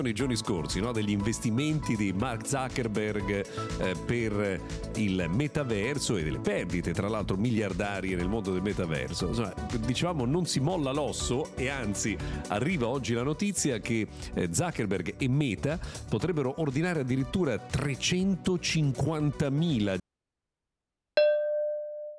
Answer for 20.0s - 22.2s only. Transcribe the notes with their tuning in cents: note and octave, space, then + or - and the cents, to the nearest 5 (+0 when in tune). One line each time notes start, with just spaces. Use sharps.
D5 +30